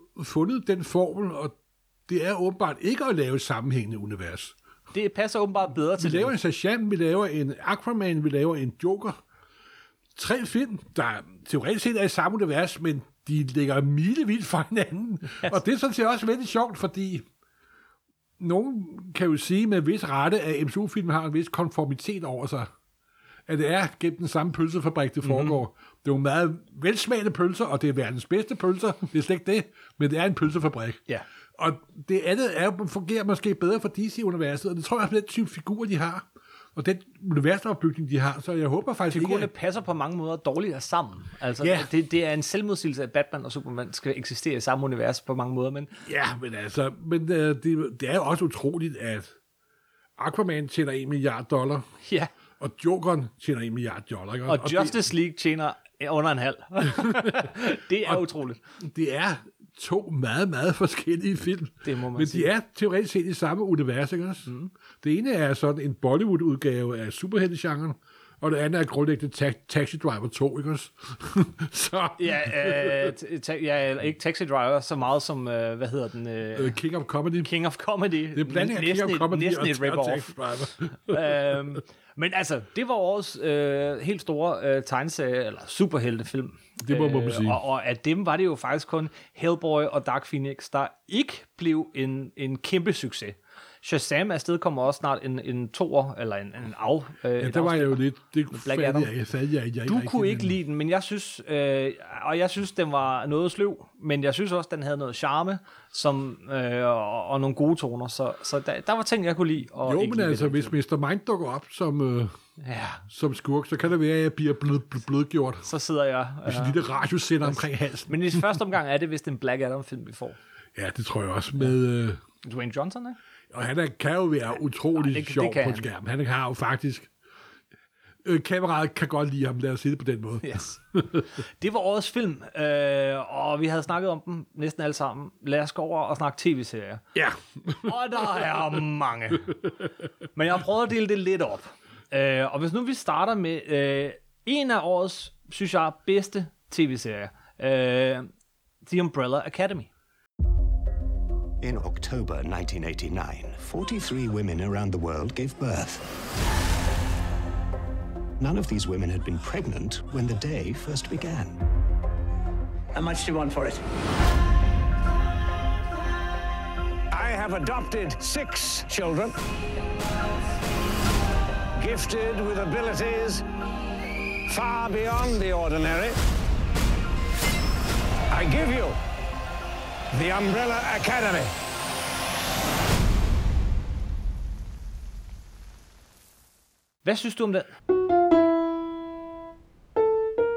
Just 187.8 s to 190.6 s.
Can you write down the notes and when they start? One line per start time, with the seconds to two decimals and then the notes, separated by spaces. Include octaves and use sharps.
187.89 F#4
188.09 F4
188.31 E4
189.96 A4
190.38 A#4